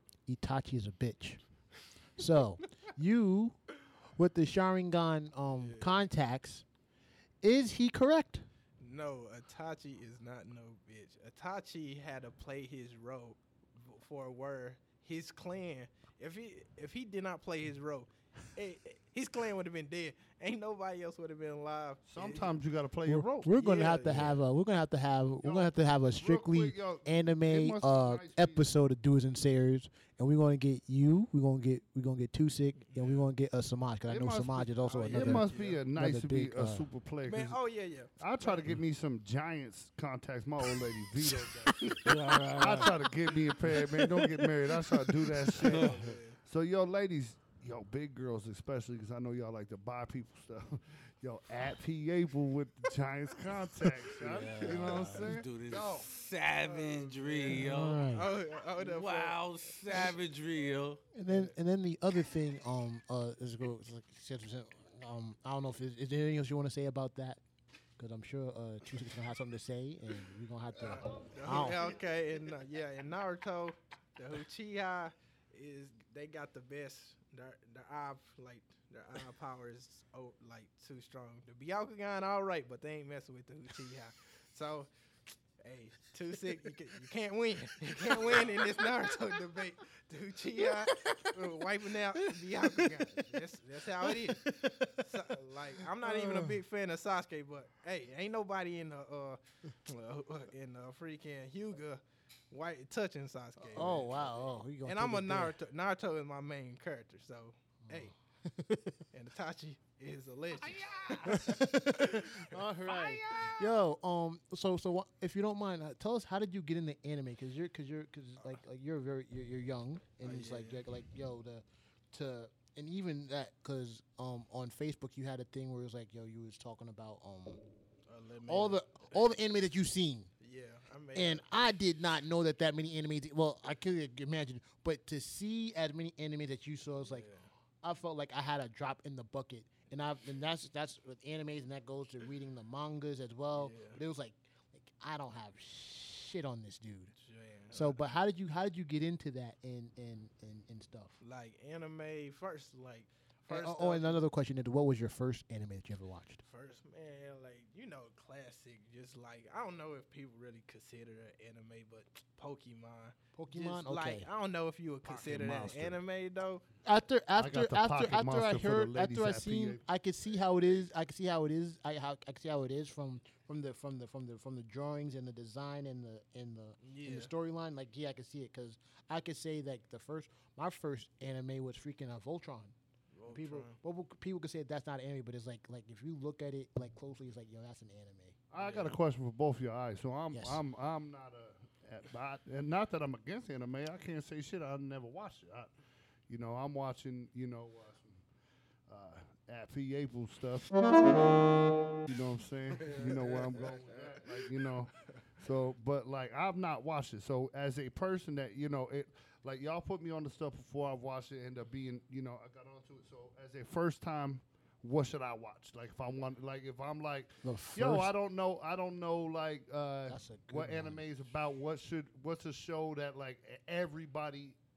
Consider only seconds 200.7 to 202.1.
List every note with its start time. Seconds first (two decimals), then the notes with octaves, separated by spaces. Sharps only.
200.71 G3
200.81 A#3
200.92 E4
201.02 C#3
201.13 D#3